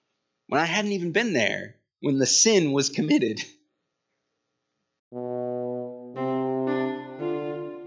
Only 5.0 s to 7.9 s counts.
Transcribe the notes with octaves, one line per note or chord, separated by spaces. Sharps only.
B2
C3 C4
D4
D3 F4